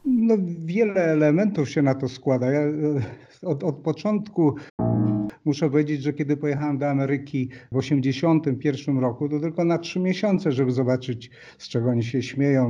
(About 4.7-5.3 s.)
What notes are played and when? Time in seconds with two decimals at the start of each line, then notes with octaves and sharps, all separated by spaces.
4.79 A#1
4.93 G#2